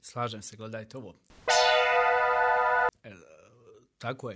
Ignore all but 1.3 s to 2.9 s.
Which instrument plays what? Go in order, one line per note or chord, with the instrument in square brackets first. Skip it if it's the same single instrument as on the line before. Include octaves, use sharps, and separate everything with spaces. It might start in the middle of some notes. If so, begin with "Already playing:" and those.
[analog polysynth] B4 D#5 F5 F#5 A5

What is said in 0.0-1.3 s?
slažem se, gledajte ovo.